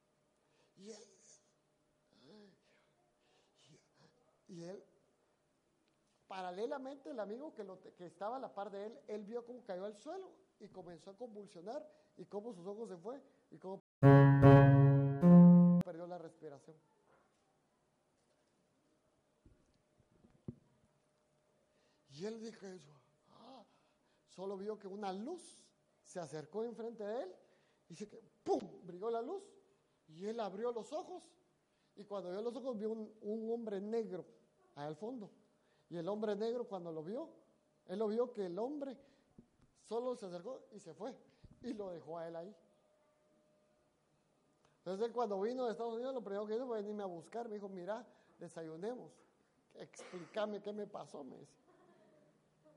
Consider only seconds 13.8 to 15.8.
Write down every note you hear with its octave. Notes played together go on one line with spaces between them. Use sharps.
C#3
C#3
F3